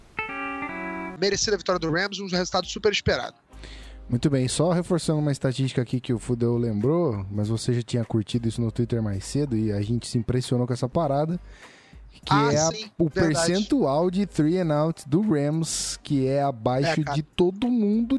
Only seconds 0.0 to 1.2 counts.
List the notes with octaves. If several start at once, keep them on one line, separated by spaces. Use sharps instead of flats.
A4
C#4 G4
D4
F#3 E4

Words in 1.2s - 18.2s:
Merecida a vitória do Rams, um resultado super esperado. Muito bem, só reforçando uma estatística aqui que o Fudeu lembrou, mas você já tinha curtido isso no Twitter mais cedo e a gente se impressionou com essa parada. Que Ah, é a- sim, o verdade. percentual de three and out do Rams, que é abaixo É, de todo mundo.